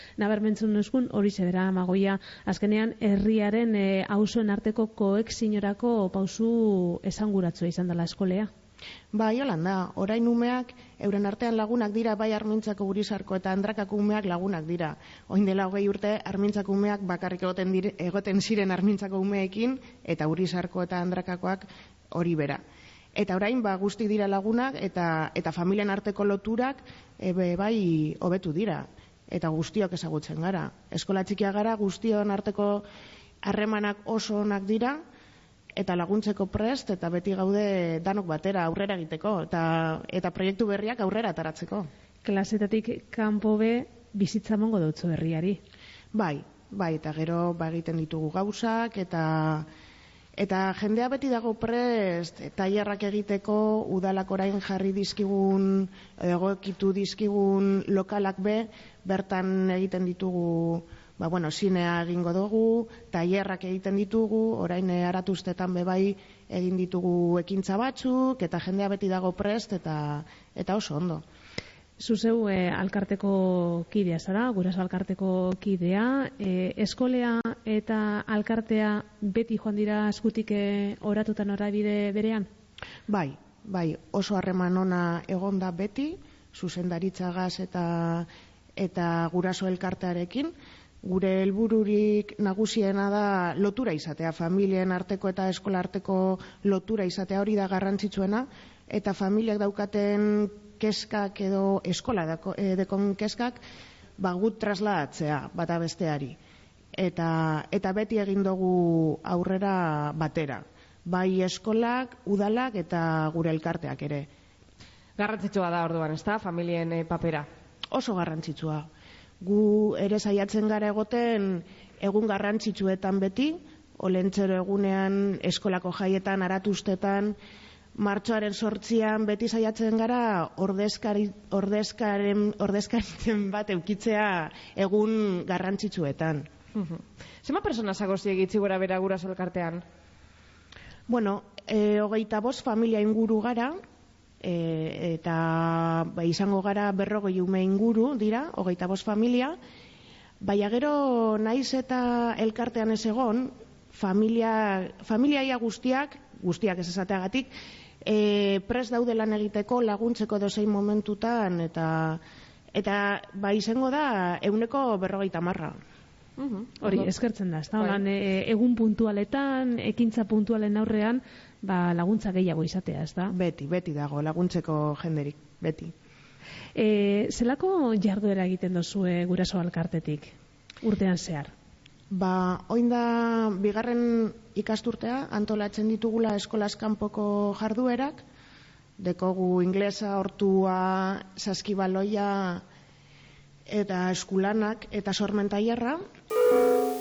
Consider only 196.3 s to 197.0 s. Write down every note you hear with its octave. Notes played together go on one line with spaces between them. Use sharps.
A4
B4
A4
G#4
C4